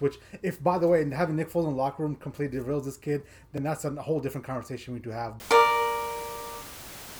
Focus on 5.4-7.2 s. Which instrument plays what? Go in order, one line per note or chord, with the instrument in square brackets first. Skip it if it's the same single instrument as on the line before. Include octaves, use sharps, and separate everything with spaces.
[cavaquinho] A#4 D5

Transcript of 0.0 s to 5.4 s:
Which, if by the way, having Nick Foles in the locker room completely derails this kid, then that's a whole different conversation we to have.